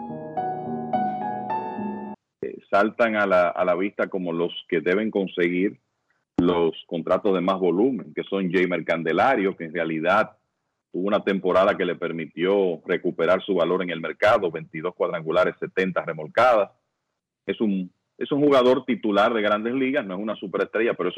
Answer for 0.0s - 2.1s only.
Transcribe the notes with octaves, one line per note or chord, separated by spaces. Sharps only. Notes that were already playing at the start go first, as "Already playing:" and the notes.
Already playing: D#2 G#5
D#3
F#3 F#5
D#2
C#2 F#5
B2 G#5
F#3 A5
C#2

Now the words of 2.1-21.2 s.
eh, saltan a la, a la vista como los que deben conseguir los contratos de más volumen, que son Jamer Candelario, que en realidad tuvo una temporada que le permitió recuperar su valor en el mercado, 22 cuadrangulares, 70 remolcadas. Es un, es un jugador titular de grandes ligas, no es una superestrella, pero es